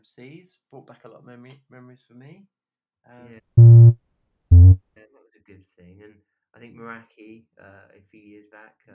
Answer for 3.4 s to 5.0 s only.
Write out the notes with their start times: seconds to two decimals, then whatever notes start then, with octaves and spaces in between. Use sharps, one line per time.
3.57 A#2
4.51 F2
4.64 F#2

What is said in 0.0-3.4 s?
MCs. Brought back a lot of memory, memories for me. Um, yeah,